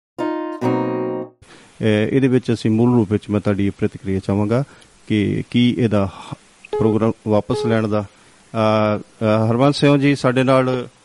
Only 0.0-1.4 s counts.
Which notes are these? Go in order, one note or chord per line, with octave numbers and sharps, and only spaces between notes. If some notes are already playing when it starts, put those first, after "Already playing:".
D#4 F4
B2 F#3 A#3 C4 D#4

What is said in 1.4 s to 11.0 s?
ਅ, ਇਹਦੇ ਵਿੱਚ ਅਸੀਂ ਮੂਲ ਰੂਪ ਵਿੱਚ ਮੈਂ ਤੁਹਾਡੀ ਪ੍ਰਤੀਕਿਰਿਆ ਚਾਹਾਂਗਾ ਕਿ ਕੀ ਇਹਦਾ ਹ- ਪ੍ਰੋਗਰਾਮ ਵਾਪਸ ਲੈਣ ਦਾ। ਅ, ਅ, ਹਰਵੰਸ ਸਿੰਘ ਜੀ ਸਾਡੇ ਨਾਲ